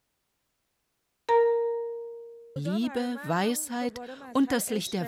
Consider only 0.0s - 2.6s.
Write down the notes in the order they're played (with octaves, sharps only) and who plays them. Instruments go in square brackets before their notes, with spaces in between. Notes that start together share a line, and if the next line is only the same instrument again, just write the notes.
[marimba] A#4 A#5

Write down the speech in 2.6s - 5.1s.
Liebe, Weisheit und das Licht der